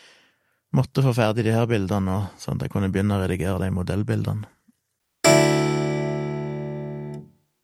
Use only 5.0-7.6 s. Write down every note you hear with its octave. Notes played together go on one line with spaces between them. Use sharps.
D2 D4 E4 E5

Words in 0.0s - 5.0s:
måtte få ferdig de her bildene nå, sånn at jeg kunne begynne å redigere de modellbildene.